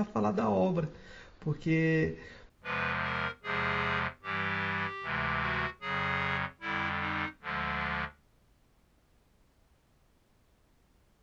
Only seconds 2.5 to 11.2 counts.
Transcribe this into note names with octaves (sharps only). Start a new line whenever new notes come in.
E2 C3 F3 G#3 B4
A#4
E2 C3 F3 G#3 G#4
G2 E3 G3 G4
D2 C3 E3 G#3
F#4
F2 C#3 F#3 G#4
F2 D3 G3 E4
D#4
D2 D3 F3 G#3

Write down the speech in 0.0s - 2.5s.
a falar da obra. Porque